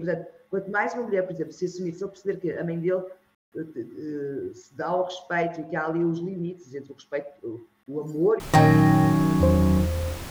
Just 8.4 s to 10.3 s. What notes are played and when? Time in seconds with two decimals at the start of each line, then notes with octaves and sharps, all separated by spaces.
8.54 F#2 A#2 D#3 F#3 G5 A#6
9.40 E2 C5